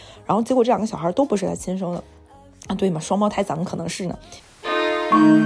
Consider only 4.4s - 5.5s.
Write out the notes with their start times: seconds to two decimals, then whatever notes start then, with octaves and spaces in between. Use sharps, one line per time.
4.62 D#4 F4 A4
5.12 D#3 A3 D#4 C#6 G6